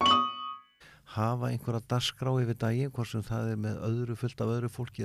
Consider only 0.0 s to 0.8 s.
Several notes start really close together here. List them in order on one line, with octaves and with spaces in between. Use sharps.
C#6 F#7 D#6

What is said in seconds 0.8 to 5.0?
hafa einhverja dasgrá yfir daginn hvort sem það er með öðru fullt af öðru fólki